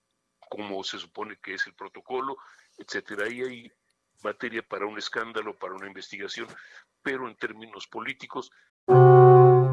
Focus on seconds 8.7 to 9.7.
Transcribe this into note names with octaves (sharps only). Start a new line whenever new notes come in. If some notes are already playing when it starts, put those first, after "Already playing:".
C3 F#4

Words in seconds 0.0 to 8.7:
como se supone que es el protocolo etcétera. Y hay materia para un escándalo para una investigación pero en términos políticos